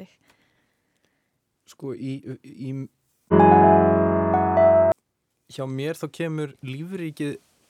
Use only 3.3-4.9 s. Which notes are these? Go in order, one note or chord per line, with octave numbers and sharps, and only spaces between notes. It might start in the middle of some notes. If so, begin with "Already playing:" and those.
Already playing: F#2 E3 G#3
G#5
F#5
E5
F#5
E5